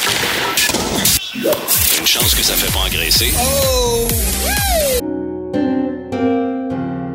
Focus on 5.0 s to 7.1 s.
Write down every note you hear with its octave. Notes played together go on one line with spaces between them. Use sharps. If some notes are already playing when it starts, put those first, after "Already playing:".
Already playing: E2 B2 F#3 C#4 D#4
C4 D4
A#3 C4
D#2 C#3 F3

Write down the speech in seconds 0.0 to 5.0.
Une chance que ça fait pas engraisser.